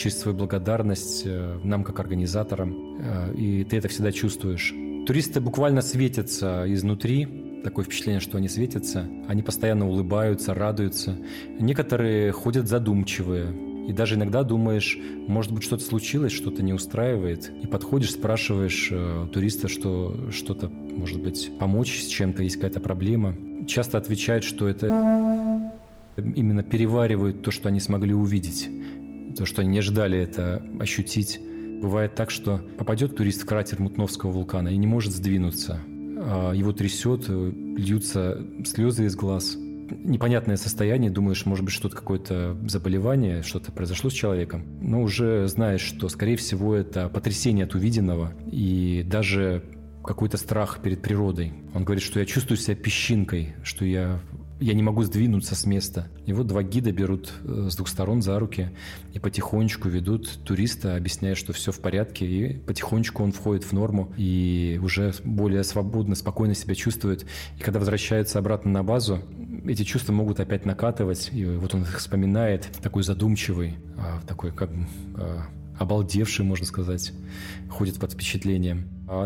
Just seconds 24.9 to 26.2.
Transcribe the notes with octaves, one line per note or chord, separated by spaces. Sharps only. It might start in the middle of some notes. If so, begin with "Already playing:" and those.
Already playing: A3